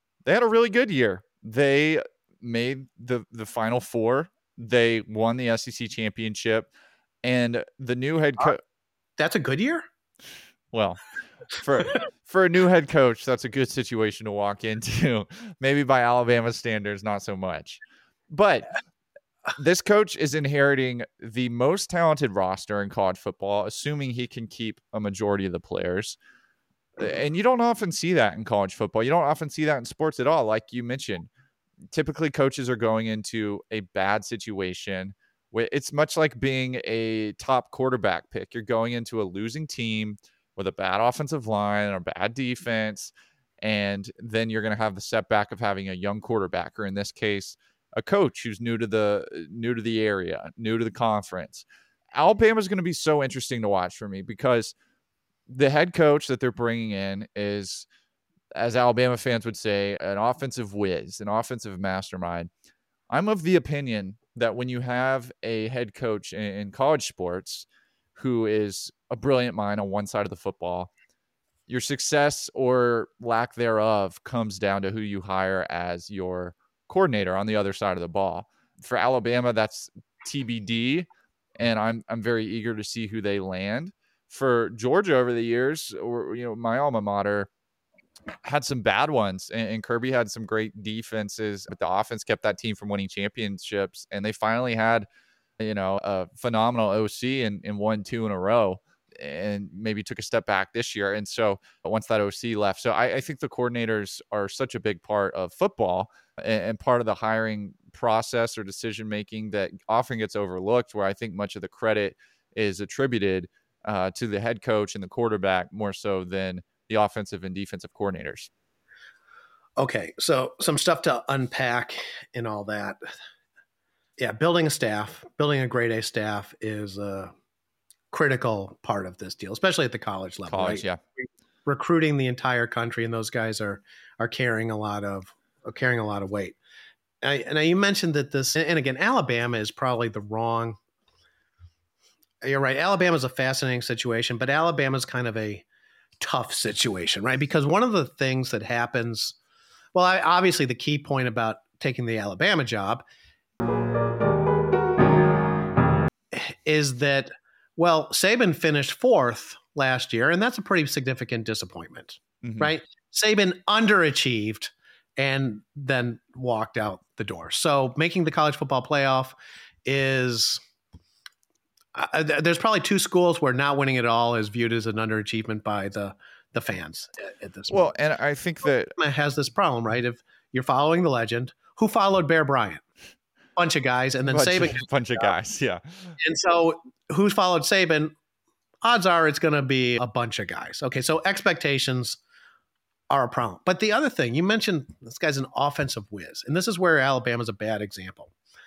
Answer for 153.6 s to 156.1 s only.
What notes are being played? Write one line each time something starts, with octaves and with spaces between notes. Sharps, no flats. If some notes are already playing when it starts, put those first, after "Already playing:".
Already playing: A#1 A#2 F#3
G#4 B4
A#4 D5
D#2 D#3 G#3 A#4 D5
G#4 B4
F#4 A#4
G#1 F#2 D#3 F#3
F1 F2 D#3